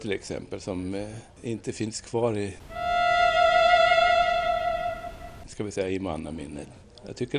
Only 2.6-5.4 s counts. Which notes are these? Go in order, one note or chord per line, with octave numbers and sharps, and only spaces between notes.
E5 F5